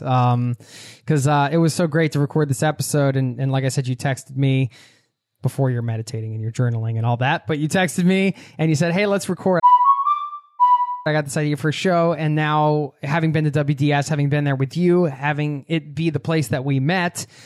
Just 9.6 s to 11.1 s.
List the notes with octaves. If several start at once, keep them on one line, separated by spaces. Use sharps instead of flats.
B5
C#6
D6
B5